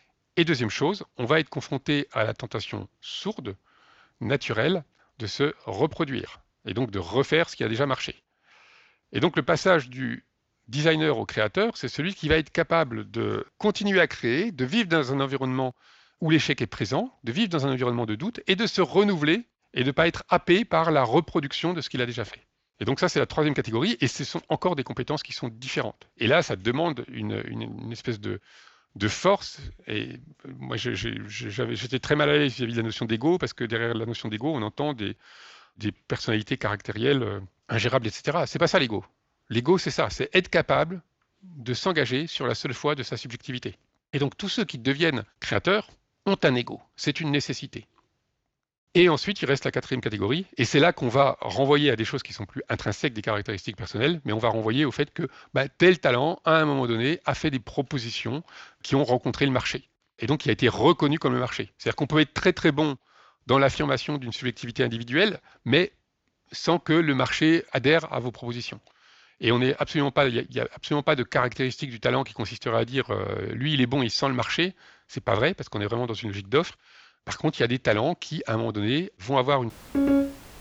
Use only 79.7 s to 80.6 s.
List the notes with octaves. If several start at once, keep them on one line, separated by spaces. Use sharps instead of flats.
C#4
C#4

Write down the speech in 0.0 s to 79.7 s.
Et deuxième chose, on va être confronté à la tentation sourde, naturelle, de se reproduire. Et donc de refaire ce qui a déjà marché. Et donc le passage du designer au créateur, c'est celui qui va être capable de continuer à créer, de vivre dans un environnement où l'échec est présent, de vivre dans un environnement de doute et de se renouveler et de ne pas être happé par la reproduction de ce qu'il a déjà fait. Et donc ça, c'est la troisième catégorie, et ce sont encore des compétences qui sont différentes. Et là, ça demande une, espèce de, force. Et moi, j'étais très mal à l'aise vis-à-vis de la notion d'ego, parce que derrière la notion d'ego, on entend des, des personnalités caractérielles euh, ingérables, etc. C'est pas ça l'ego. L'ego, c'est ça, c'est être capable de s'engager sur la seule foi de sa subjectivité. Et donc tous ceux qui deviennent créateurs ont un ego, c'est une nécessité. Et ensuite, il reste la quatrième catégorie, et c'est là qu'on va renvoyer à des choses qui sont plus intrinsèques des caractéristiques personnelles, mais on va renvoyer au fait que bah, tel talent, à un moment donné, a fait des propositions qui ont rencontré le marché. Et donc, il a été reconnu comme le marché. C'est-à-dire qu'on peut être très très bon dans l'affirmation d'une subjectivité individuelle, mais sans que le marché adhère à vos propositions. Et on n'est absolument pas, il n'y a, absolument pas de caractéristique du talent qui consisterait à dire euh, lui il est bon, il sent le marché. C'est pas vrai parce qu'on est vraiment dans une logique d'offre. Par contre, il y a des talents qui, à un moment donné, vont avoir une